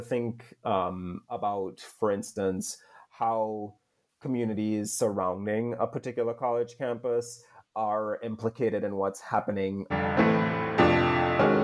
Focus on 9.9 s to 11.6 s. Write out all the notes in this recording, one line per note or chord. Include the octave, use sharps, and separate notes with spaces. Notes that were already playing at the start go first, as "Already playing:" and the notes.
Already playing: F1 F2 D3 G3
A2 E3 A3 C4
F2 C3 F3 A3 D4
D#3 G#3 C#4 F#4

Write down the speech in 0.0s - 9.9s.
think um, about, for instance, how communities surrounding a particular college campus are implicated in what's happening